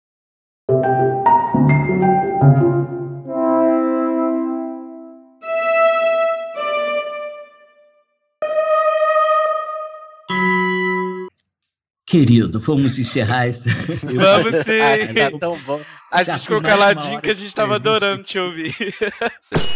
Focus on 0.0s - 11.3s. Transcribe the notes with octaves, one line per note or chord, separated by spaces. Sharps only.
C3
G5
G4
A#5
D2
C7
F#3
G5
G4
C#3
F4
C4 E4
E5
D5
D#5
F#3 B5